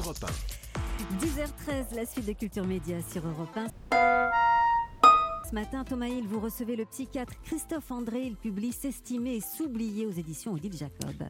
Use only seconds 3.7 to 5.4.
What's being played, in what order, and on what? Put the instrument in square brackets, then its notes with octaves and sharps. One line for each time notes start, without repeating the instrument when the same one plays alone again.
[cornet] B3 [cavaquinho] F5
[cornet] A#5
[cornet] E5 [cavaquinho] D#6